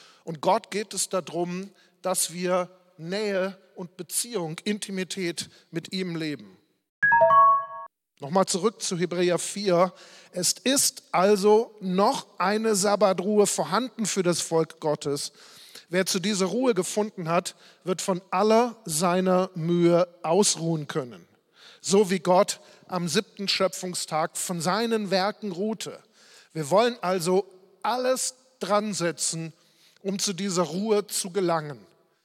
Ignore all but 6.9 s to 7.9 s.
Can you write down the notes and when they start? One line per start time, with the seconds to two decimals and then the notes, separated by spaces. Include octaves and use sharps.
7.03 G#6
7.12 A#5
7.21 E5
7.30 C#6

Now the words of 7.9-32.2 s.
Nochmal zurück zu Hebräer 4. Es ist also noch eine Sabbatruhe vorhanden für das Volk Gottes. Wer zu dieser Ruhe gefunden hat, wird von aller seiner Mühe ausruhen können. So wie Gott am siebten Schöpfungstag von seinen Werken ruhte. Wir wollen also alles dran setzen, um zu dieser Ruhe zu gelangen.